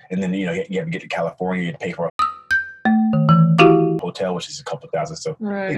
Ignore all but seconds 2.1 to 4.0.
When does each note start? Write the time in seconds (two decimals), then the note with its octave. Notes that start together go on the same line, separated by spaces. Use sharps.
2.19 D#6 E6
2.51 G6
2.85 A3
3.13 D#3
3.29 E3
3.58 E4 F#4 G4 F5 D6